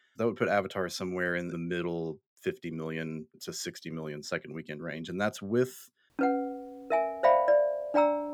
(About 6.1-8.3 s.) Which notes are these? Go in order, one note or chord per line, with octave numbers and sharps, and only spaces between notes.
C#4 B4 F#5
A#4 E5 G#5
C5 D5 E5 F5 G5 B5
D5
D4 D5 G5 A#5 E6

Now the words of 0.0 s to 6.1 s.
That would put Avatar somewhere in the middle 50 million to 60 million second weekend range. And that's with